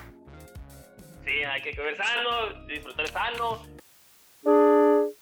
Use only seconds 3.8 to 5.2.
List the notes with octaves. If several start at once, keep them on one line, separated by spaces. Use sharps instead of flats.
D4 G#4